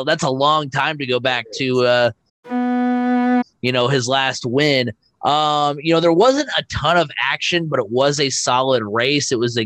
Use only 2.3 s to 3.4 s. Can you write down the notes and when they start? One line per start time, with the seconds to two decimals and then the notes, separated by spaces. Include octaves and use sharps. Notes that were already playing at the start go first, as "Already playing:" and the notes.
2.47 B3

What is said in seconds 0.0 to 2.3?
that's a long time to go back to, uh,